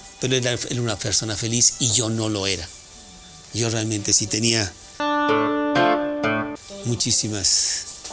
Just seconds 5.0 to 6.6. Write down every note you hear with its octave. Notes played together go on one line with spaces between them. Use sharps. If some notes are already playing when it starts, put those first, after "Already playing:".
Already playing: D4
A2
F3 A3
A2